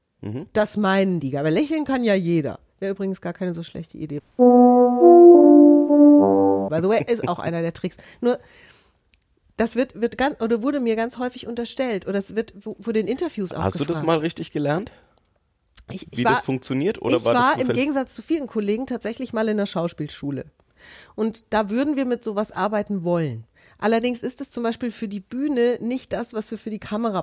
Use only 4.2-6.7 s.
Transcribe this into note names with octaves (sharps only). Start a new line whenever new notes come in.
B3
F4
D4
D4
G2